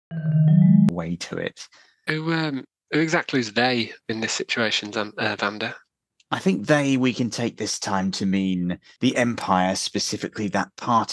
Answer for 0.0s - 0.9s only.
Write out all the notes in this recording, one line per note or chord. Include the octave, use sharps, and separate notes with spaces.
E3
D#3
C#3
D#3
F#3
G#3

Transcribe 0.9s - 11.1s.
way to it. Who um who exactly is they in this situation, uh, Vander? I think they we can take this time to mean the Empire, specifically that part